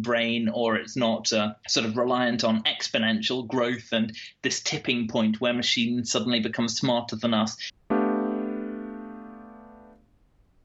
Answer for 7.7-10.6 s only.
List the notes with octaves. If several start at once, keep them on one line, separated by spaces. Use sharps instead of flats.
A3 B3 D4 G4 F5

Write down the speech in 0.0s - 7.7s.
brain, or it's not uh, sort of reliant on exponential growth and this tipping point where machines suddenly become smarter than us.